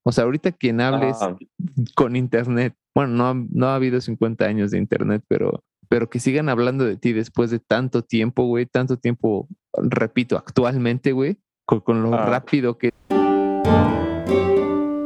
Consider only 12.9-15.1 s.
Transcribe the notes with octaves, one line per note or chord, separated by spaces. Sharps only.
G3 D4 G4
G2 A#2 D3 F3 G#3
E2 E4
C4 G4 C#5
D4